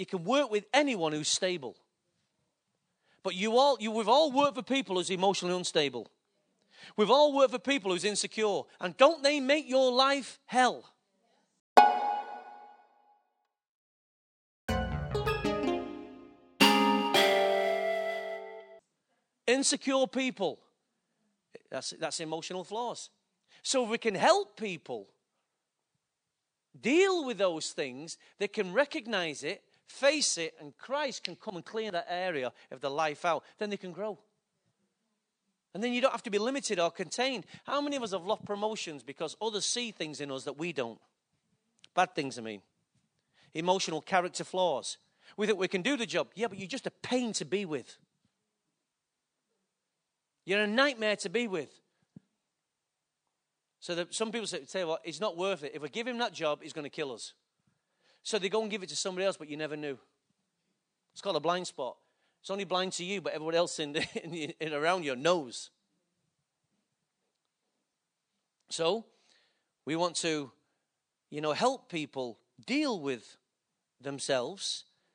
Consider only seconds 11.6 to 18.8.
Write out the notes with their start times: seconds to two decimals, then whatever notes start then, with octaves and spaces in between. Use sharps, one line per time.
11.77 F#5 G#5
14.68 B1 F2 A3 C5 F#5 F#6
14.92 D2
15.11 C2 G#4
15.25 G#1 A4 D#6 G#6 E7
15.44 G#3 D4 G#4 D#5
15.63 C4 F4
16.61 G#3 C4 C#4 G#4 D5 A#5
17.14 G3 G4 A4 E5 F5 G5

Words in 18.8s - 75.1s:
Insecure people. That's, that's emotional flaws. So we can help people deal with those things, they can recognize it face it, and Christ can come and clear that area of the life out, then they can grow. And then you don't have to be limited or contained. How many of us have lost promotions because others see things in us that we don't? Bad things, I mean. Emotional character flaws. We think we can do the job. Yeah, but you're just a pain to be with. You're a nightmare to be with. So that some people say, say, well, it's not worth it. If we give him that job, he's going to kill us. So they go and give it to somebody else, but you never knew. It's called a blind spot. It's only blind to you, but everyone else in, the, in, the, in around you knows. So we want to, you know, help people deal with themselves